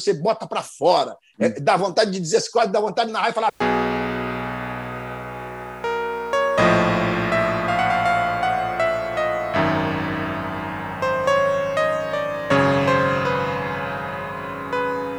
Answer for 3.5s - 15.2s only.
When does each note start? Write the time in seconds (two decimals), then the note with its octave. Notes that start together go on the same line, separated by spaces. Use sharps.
3.60 B1 B2 G#4
5.84 A#4
6.33 C#5
6.58 A#1 A2 F3 D#5
7.32 E5
7.68 F5
7.79 F#5
7.90 F5
8.05 F5
8.43 F#5
8.80 E5
9.17 D#5
9.53 G#1 F#2 D#3 E5
11.02 C5
11.27 C#5
11.77 D#5
12.13 D5
12.50 G#1 F#2 C#3 C#5
12.88 C5
13.25 B4
14.73 B4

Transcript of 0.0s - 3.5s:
você bota para fora. É, dá vontade de dizer, quase dá vontade de narrar e falar,